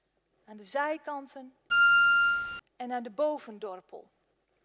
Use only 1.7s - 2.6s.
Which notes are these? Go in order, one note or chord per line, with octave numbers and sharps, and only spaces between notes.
F6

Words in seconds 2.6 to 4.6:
en aan de bovendorpel.